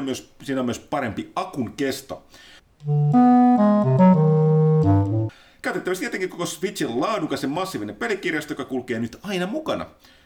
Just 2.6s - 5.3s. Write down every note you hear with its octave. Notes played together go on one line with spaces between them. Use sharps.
D3
B3
G#3
C3
F#3
D#3
G2
A2